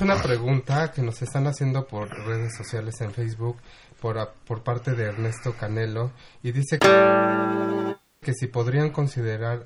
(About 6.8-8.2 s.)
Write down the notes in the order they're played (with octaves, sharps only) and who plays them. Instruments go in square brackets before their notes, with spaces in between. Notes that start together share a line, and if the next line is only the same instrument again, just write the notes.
[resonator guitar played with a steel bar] A2 G3